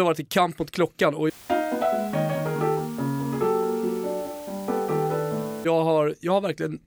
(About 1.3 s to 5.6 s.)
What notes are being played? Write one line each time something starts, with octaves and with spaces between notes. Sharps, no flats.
D#4 D#5 F5
B3
E5 F#5
G#3
D#3 C#5 D#5
C#5 D#5
D#3
G#4 A#4
D#3
G4 A4
A#3
C#3
A#3
G#4
F#3 G4 A4
A#3
F#3
D4
D4
G3
B3 G4 A4
D#3 G4 A4
D4 A4 B4
A2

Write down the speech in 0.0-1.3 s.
det har varit en kamp mot klockan och